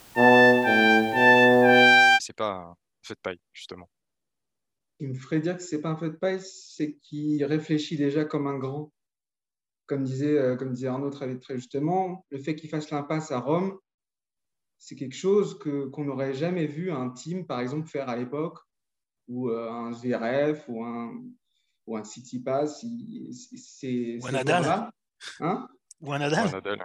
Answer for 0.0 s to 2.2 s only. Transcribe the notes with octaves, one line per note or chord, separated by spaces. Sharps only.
B2 A5
A2 G5
B2 A5
G5